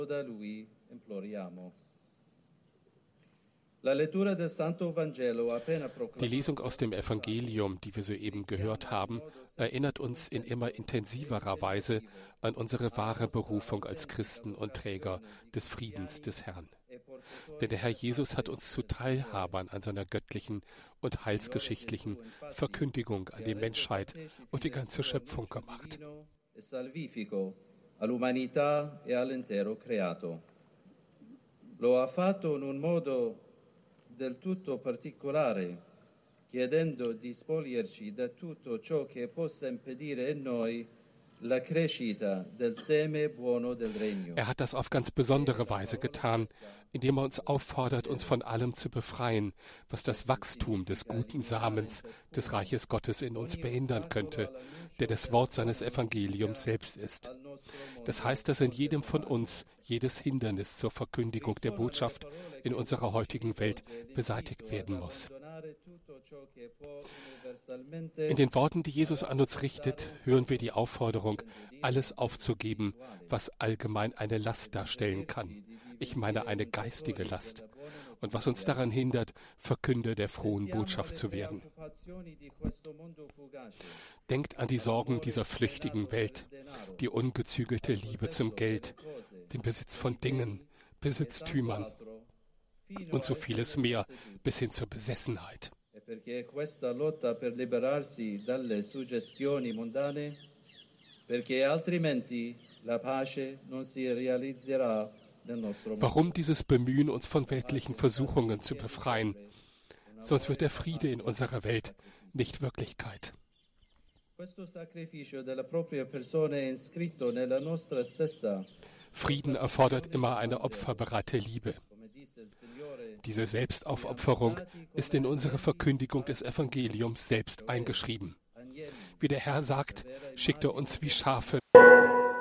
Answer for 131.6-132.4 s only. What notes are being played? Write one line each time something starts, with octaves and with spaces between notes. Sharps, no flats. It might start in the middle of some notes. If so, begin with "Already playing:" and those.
B4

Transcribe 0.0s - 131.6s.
da Lui imploriamo. Die Lesung aus dem Evangelium, die wir soeben gehört haben, erinnert uns in immer intensiverer Weise an unsere wahre Berufung als Christen und Träger des Friedens des Herrn. Denn der Herr Jesus hat uns zu Teilhabern an seiner göttlichen und heilsgeschichtlichen Verkündigung an die Menschheit und die ganze Schöpfung gemacht. All'umanità e all'intero creato. Lo ha fatto in un modo del tutto particolare, chiedendo di spoglierci da tutto ciò che possa impedire in noi Er hat das auf ganz besondere Weise getan, indem er uns auffordert, uns von allem zu befreien, was das Wachstum des guten Samens des Reiches Gottes in uns behindern könnte, der das Wort seines Evangeliums selbst ist. Das heißt, dass in jedem von uns jedes Hindernis zur Verkündigung der Botschaft in unserer heutigen Welt beseitigt werden muss. In den Worten, die Jesus an uns richtet, hören wir die Aufforderung, alles aufzugeben, was allgemein eine Last darstellen kann. Ich meine eine geistige Last. Und was uns daran hindert, Verkünder der frohen Botschaft zu werden. Denkt an die Sorgen dieser flüchtigen Welt, die ungezügelte Liebe zum Geld, den Besitz von Dingen, Besitztümern und so vieles mehr bis hin zur Besessenheit. E perché questa lotta per liberarsi dalle suggestioni mondane, perché altrimenti la pace non si realizzerà nel nostro mondo. Warum dieses Bemühen, uns von weltlichen Versuchungen zu befreien? Sonst wird der Friede in unserer Welt nicht Wirklichkeit. Frieden erfordert immer eine opferbereite Liebe. Diese Selbstaufopferung ist in unsere Verkündigung des Evangeliums selbst eingeschrieben. Wie der Herr sagt, schickt er uns wie Schafe